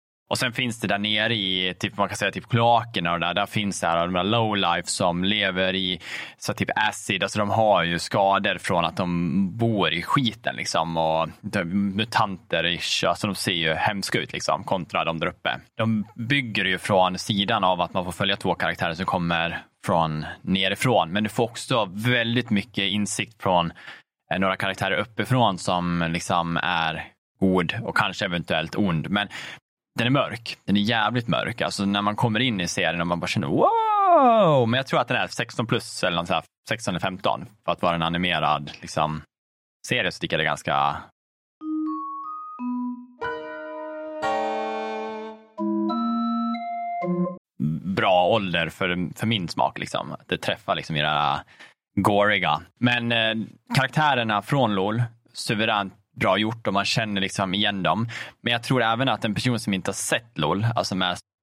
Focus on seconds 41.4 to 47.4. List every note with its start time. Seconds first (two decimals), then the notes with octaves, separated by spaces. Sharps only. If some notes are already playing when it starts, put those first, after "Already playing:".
41.61 D#4
41.86 C#6
42.24 D#6
42.59 B3
43.21 D#4 A#4 B5 F#6
44.22 A3 C#5 G5 A#5 F6 A#6
45.58 G#3 E4
45.89 A#3 E6
46.55 F5
47.03 F3 F#3 F4